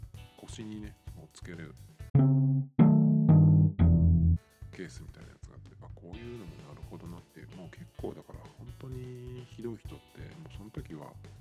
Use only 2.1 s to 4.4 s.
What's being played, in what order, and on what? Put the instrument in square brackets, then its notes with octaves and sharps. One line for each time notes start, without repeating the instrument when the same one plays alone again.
[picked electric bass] C#3 C4
D#3 F#3 A3
G2 D#3
F1 E2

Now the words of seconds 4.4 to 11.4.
ケースみたいなやつがあってあこういうのもなるほどなってもう結構だから本当にひどい人ってもうその時は